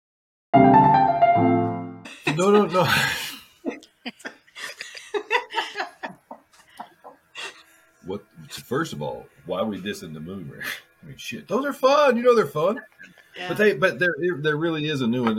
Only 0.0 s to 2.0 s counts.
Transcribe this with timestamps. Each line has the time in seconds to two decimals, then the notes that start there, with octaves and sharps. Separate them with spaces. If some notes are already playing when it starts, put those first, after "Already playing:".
0.54 E1 D2 C3 G3 F5
0.64 G5
0.74 A5
0.84 A5
0.94 G5
1.08 F5
1.22 F5
1.35 A2 F3 C4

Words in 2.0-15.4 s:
No, no, no. what? First of all, why are we dissing the moon ring? I mean, shit, those are fun. You know they're fun. Yeah. But they, but there, there really is a new one.